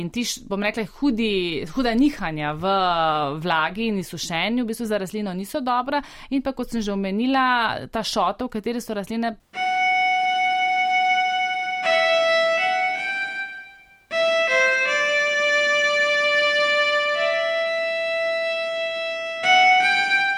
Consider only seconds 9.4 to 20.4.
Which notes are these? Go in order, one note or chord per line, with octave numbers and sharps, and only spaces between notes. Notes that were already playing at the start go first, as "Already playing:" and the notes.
F#5
E5
F#5
G5
E5
C5
D5
E5
F#5
G5